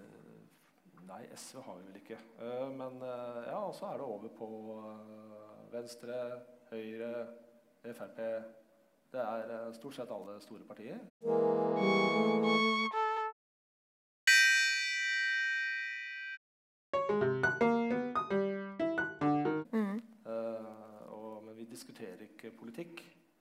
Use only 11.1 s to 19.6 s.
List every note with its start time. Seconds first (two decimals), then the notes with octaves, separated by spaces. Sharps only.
11.23 E3 G#3 A#3 A#4
11.80 G3 C#6
12.13 A3
12.45 C#6
12.93 A4
14.27 G6 A#6 B6 D7 D#7 F#7
16.93 C#5
17.09 G#3
17.21 C3
17.43 F#6
17.61 A#3
17.91 B3
18.15 D#6
18.30 G3
18.79 E4
18.98 F#6
19.21 D3
19.45 D#3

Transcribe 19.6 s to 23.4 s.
Mm. Og, men vi diskuterer ikke politikk.